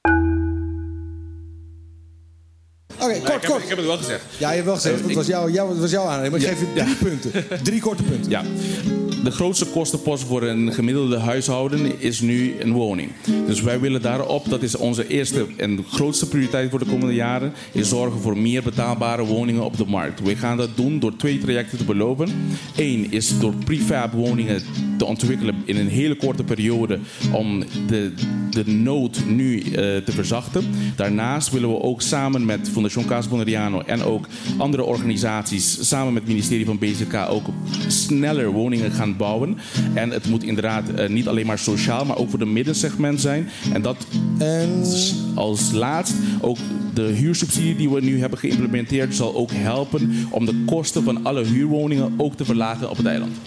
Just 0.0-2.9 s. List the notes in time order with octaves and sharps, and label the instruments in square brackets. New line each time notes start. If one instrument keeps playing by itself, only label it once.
[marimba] E2 F#6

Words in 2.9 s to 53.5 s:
Oké, kort, ik, heb, kort. ik heb het wel gezegd. Ja, je hebt wel gezegd. Eh, Het ik- was jouw jou, het was aanneming. Maar ik Ja, geef je drie punten. Drie korte punten. Ja. De grootste kostenpost voor een gemiddelde huishouden is nu een woning. Dus wij willen daarop, dat is onze eerste en grootste prioriteit voor de komende jaren, is zorgen voor meer betaalbare woningen op de markt. We gaan dat doen door twee trajecten te belopen. Eén is door prefab woningen te ontwikkelen in een hele korte periode om de, de nood nu eh, te verzachten. Daarnaast willen we ook samen met Fundación Cas Boneriano en ook andere organisaties, samen met het ministerie van BZK, ook sneller woningen gaan bouwen. En het moet inderdaad eh, niet alleen maar sociaal, maar ook voor de middensegment zijn. En dat als laatst ook de huursubsidie die we nu hebben geïmplementeerd zal ook helpen om de kosten van alle huurwoningen ook te verlagen op het eiland.